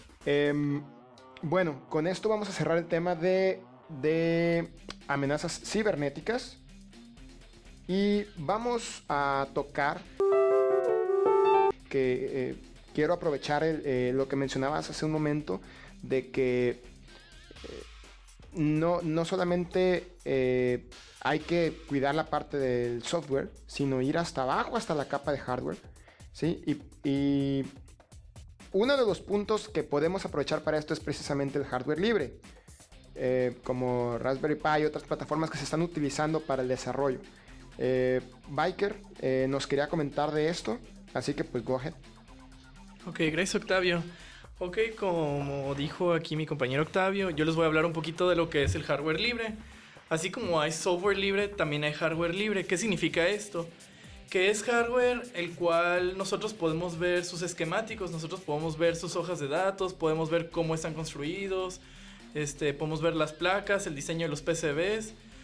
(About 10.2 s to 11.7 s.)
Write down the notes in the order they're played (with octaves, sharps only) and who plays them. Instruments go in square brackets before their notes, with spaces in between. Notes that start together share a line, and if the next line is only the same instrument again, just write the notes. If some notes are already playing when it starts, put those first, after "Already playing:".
Already playing: [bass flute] G4
[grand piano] E5
C5
F#4
[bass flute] B4
[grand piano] F#4 [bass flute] A4
[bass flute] G4
[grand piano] A4
A5
G5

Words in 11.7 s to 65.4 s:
que eh, quiero aprovechar eh, lo que mencionabas hace un momento de que eh, no, no, solamente hay que cuidar la parte del software, sino ir hasta abajo, hasta la capa de hardware. ¿sí? Y, y uno de los puntos que podemos aprovechar para esto es precisamente el hardware libre. Eh, como Raspberry Pi y otras plataformas que se están utilizando para el desarrollo. Eh, Biker eh, nos quería comentar de esto, así que pues go ahead. Ok, gracias Octavio. Ok, como dijo aquí mi compañero Octavio, yo les voy a hablar un poquito de lo que es el hardware libre. Así como hay software libre, también hay hardware libre. ¿Qué significa esto? Que es hardware el cual nosotros podemos ver sus esquemáticos, nosotros podemos ver sus hojas de datos, podemos ver cómo están construidos, este, podemos ver las placas, el diseño de los PCBs,